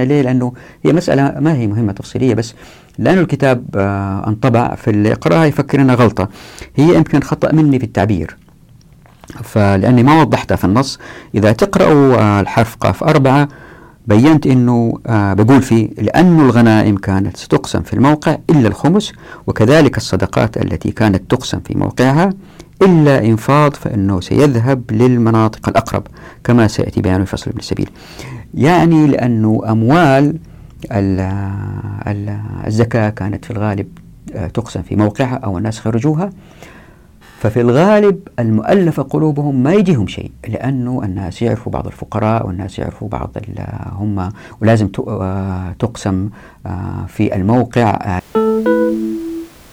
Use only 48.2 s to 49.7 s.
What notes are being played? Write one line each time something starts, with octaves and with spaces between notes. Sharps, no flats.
A3 A4
E4 B4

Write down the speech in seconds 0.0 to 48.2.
ليه؟ لأنه هي مسألة ما هي مهمة تفصيلية بس لأنه الكتاب آه انطبع في اللي يقرأها يفكر أنها غلطة. هي يمكن خطأ مني في التعبير. فلأني ما وضحتها في النص. إذا تقرأوا آه الحرف قاف أربعة بينت أنه آه بقول فيه لأن الغنائم كانت ستقسم في الموقع إلا الخمس وكذلك الصدقات التي كانت تقسم في موقعها إلا إنفاض فإنه سيذهب للمناطق الأقرب كما سيأتي بيان في فصل ابن السبيل. يعني لأنه أموال الزكاة كانت في الغالب آه، تقسم في موقعها أو الناس خرجوها. ففي الغالب المؤلفة قلوبهم ما يجيهم شيء لأنه الناس يعرفوا بعض الفقراء والناس يعرفوا بعض هم ولازم آه، تقسم آه، في الموقع